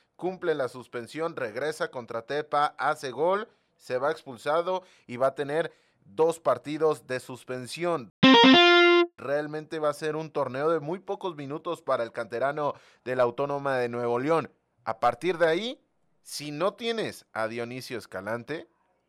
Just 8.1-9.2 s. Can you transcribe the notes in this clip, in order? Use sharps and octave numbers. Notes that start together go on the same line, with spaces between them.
C4
A#4
C4
F4